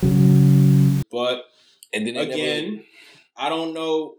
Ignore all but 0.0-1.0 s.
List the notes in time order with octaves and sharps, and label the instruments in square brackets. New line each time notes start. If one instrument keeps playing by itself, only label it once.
[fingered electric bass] C#3 F#3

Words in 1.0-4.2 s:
But And then again, never, I don't know.